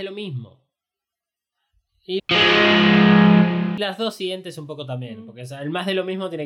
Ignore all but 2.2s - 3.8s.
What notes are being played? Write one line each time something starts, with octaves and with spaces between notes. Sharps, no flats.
F3 G#3